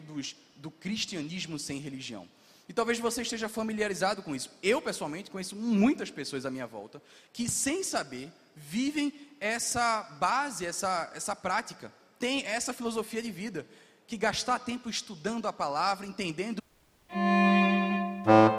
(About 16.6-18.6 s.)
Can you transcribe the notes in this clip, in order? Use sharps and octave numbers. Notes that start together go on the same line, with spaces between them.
G3 F4
A2 C5